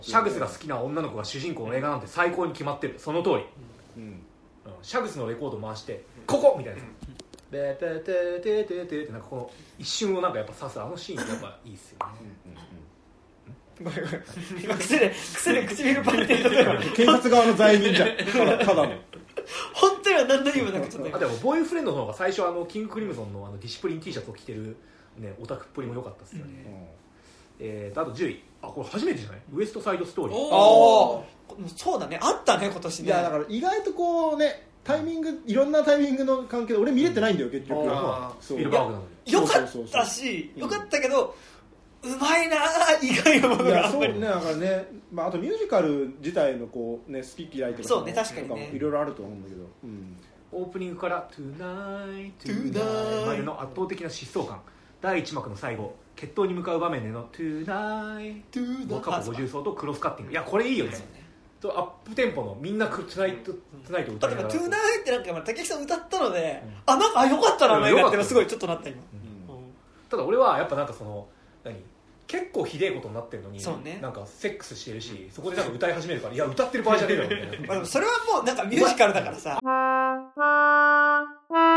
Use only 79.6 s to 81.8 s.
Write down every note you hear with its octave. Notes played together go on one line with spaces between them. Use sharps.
C4
D4
E4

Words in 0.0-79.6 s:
んシャグスが好きな女の子が主人公の映画なんて最高に決まってる。その通り、シャグスのレコード回して「ここ!」みたいな「ベテテテテテ」ってなんかこの一瞬をなんかやっぱ刺すあのシーンってやっぱいいっすよねごめんごめん今癖で癖で唇パンって言ったから検察側の罪人じゃんただただの 本当には何の意味もなくちょっとあでもボーイフレンドの方が最初あのキングクリムゾンのあのディシプリン T シャツを着てる、ね、オタクっぷりも良かったっすよね、えーとあと10位。あこれ初めてじゃない？ウエストサイドストーリー。ああそうだね。あったね今年ね。いやだから意外とこうねタイミングいろんなタイミングの関係で俺見れてないんだよ結局。そう。スピルバーグなのに。よかったしよかったけどうまいな意外なものいがそうねだからね、まあ、あとミュージカル自体のこうね好き嫌いとかそうね確かにね。いろいろあると思うんだけど、うん。オープニングから「Tonight Tonight Tonight」までの圧倒的な疾走感。第1幕の最後決闘に向かう場面での「Tonight」過去50層とクロスカッティング。いやこれいいよ。ね。とアップテンポのみんな「トゥナイト」「トゥナイト」歌だって今「いながら。トゥーナイ」ってなんか今竹木さん歌ったので、あなんかあよかったなあの映画ってのすごいちょっとなった今、ただ俺はやっぱなんかその何？結構ひでえことになってるのにそうね。なんかセックスしてるしそこでなんか歌い始めるからいや歌ってる場合じゃねえだろみたいな。まあでもそれはもうなんかミュージカルだからさ。